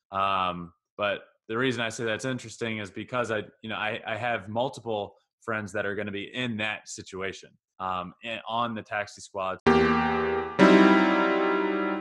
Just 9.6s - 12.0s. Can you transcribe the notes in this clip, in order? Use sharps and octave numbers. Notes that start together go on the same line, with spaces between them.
E2 A#3 G4
F#3 G3 C4 D#4 E4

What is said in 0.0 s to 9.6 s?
Um, but the reason I say that's interesting is because I you know I, I have multiple friends that are going to be in that situation um, on the taxi squad.